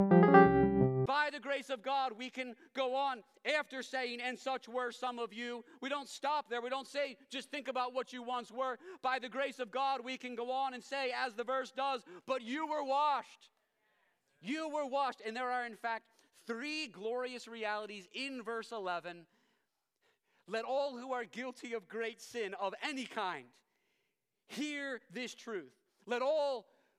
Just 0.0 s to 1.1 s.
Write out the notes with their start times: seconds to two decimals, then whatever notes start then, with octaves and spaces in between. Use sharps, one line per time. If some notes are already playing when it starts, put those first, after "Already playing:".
Already playing: G3
0.11 F3 G4
0.23 G#4
0.28 C#4
0.34 G4
0.46 C2
0.63 G3
0.81 C3